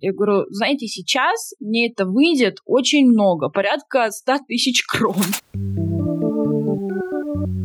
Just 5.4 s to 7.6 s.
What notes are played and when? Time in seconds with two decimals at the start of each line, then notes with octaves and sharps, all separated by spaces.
5.54 G2
5.77 E3
5.99 D4
6.22 A3
6.45 D3
6.67 G3
6.89 F#4
7.12 D4
7.34 F#2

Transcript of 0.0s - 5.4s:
Я говорю, знаете, сейчас мне это выйдет очень много, порядка 100 тысяч крон.